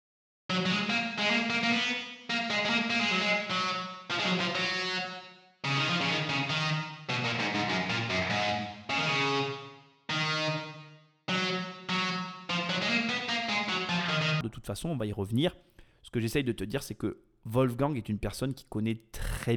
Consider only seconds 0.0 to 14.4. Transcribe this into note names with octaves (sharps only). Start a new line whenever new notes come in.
F#3
F#3
G#3
A#3
G#3
A#3
A#3
A#3
B3
A#3
G#3
G#3
A#3
A#3
G#3
F#3
G#3
F#3
F3
G#3
F#3
F3
F#3
C#3
D#3
F3
C#3
D#3
C#3
D#3
B2
A#2
G#2
G#2
F#2
A#2
F#2
G#2
C#3
D#3
C#3
D#3
F#3
F#3
F3
F#3
G#3
A#3
B3
A#3
G#3
F#3
F3
D#3
D#3